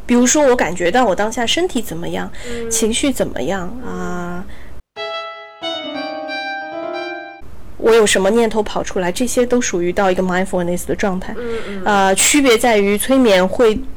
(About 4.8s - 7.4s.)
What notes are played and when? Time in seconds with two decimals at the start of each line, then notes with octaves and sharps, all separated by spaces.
4.96 G#4 E5
5.62 E4 F#5
5.73 D#4
5.84 D4
5.95 C#4 G5
6.29 G5
6.61 D#4
6.72 E4
6.83 F4
6.94 G5